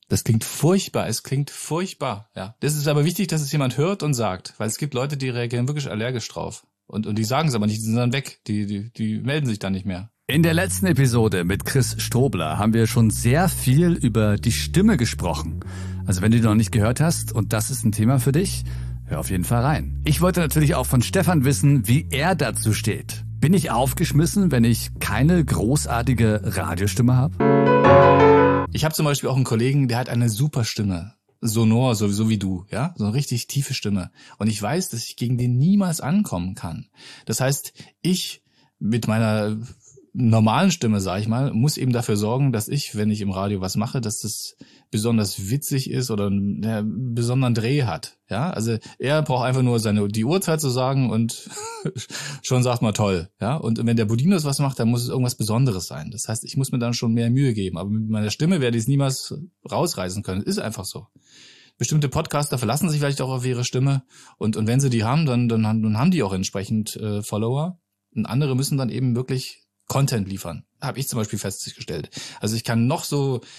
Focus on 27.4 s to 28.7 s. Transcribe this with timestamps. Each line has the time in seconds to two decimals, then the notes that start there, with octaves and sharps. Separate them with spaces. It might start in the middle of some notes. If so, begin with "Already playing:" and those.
Already playing: C#3 F#3 A3
27.66 B4
27.84 F#2 C#3 F#3 C#5
28.02 B4
28.20 A4
28.37 B4